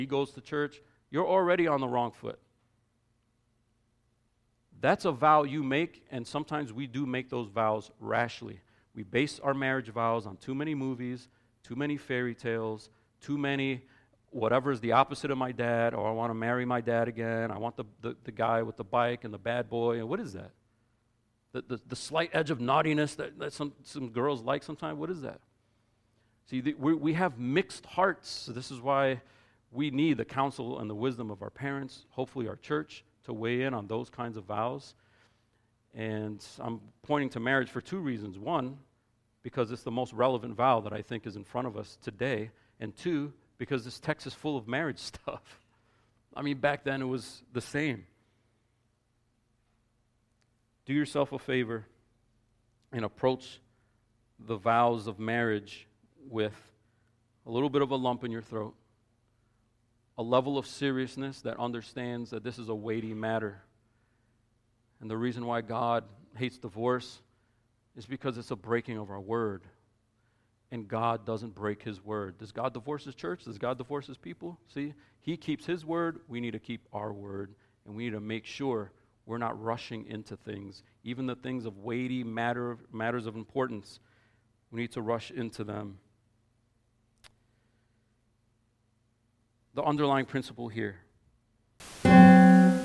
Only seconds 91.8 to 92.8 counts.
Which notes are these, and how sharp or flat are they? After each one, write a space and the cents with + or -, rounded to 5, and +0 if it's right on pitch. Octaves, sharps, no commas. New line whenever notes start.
F#3 +0 C4 -20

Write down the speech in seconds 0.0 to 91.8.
goes to church? You're already on the wrong foot. That's a vow you make, and sometimes we do make those vows rashly. We base our marriage vows on too many movies, too many fairy tales, too many whatever is the opposite of my dad, or I want to marry my dad again. I want the, the, the guy with the bike and the bad boy. And what is that? The, the, the slight edge of naughtiness that, that some, some girls like sometimes. What is that? See, the, we, we have mixed hearts. So this is why we need the counsel and the wisdom of our parents, hopefully our church, to weigh in on those kinds of vows. And I'm pointing to marriage for two reasons. One, because it's the most relevant vow that I think is in front of us today. And two, because this text is full of marriage stuff. I mean, back then it was the same. Do yourself a favor and approach the vows of marriage with a little bit of a lump in your throat, a level of seriousness that understands that this is a weighty matter. And the reason why God hates divorce is because it's a breaking of our word. And God doesn't break his word. Does God divorce his church? Does God divorce his people? See, he keeps his word. We need to keep our word. And we need to make sure we're not rushing into things. Even the things of weighty matter, matters of importance, we need to rush into them. The underlying principle here